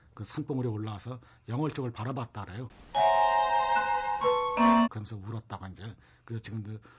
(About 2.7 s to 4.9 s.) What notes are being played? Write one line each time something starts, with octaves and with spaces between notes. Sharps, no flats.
C5 C#5 E5 F#5 G#5 A#5
F#6 E7
B4 A5 C6 C#6
A#3 C4 D5 E5 C#6